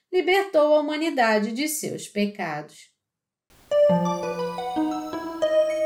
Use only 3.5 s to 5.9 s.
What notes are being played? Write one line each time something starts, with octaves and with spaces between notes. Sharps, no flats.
D5
F3
D6
B4
B5
F#5
D#4
E6
E4
D#5
C#7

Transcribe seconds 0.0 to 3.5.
libertou a humanidade de seus pecados.